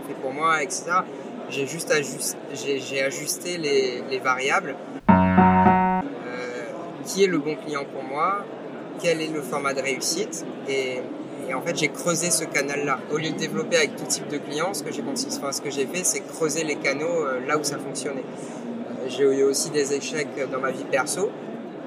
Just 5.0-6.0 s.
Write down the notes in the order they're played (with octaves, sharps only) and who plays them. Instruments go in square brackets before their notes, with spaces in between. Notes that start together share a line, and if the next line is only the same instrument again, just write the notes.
[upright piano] F#2
F#3
F#3